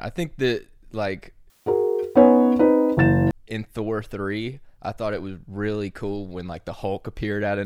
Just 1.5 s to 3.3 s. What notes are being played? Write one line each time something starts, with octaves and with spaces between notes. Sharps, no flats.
F#4 G#4 A#4
B3 C#4 D#4 B4 C#5 G#5
C4 D#4 B4
F#1 E3 A6 E7